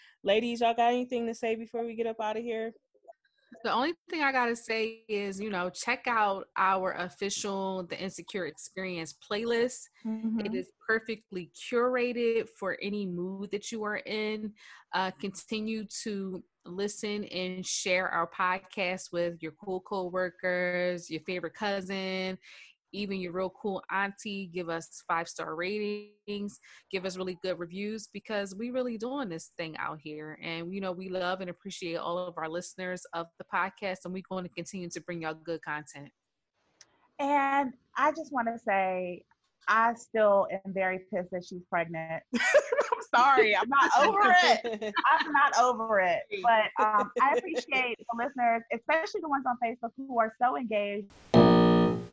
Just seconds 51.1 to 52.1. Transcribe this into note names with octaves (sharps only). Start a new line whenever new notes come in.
A#1